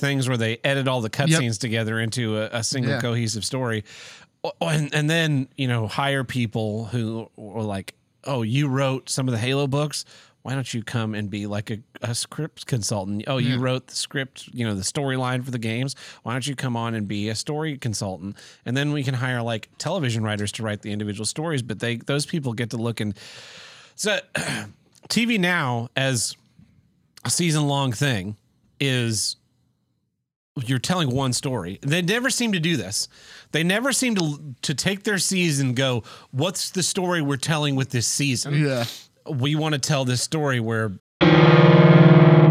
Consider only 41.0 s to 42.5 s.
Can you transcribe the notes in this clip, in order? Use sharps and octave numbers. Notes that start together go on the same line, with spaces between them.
D#3 F3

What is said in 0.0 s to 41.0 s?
things where they edit all the cutscenes together into a, a single Yeah. cohesive story. And, and then, you know, hire people who were like, oh, you wrote some of the Halo books. Why don't you come and be like a, a script consultant? Oh, you hmm. wrote the script, you know, the storyline for the games. Why don't you come on and be a story consultant? And then we can hire like television writers to write the individual stories. But they those people get to look and so TV now as a season long thing is you're telling one story. They never seem to do this. They never seem to to take their season and go, what's the story we're telling with this season? yeah, we want to tell this story where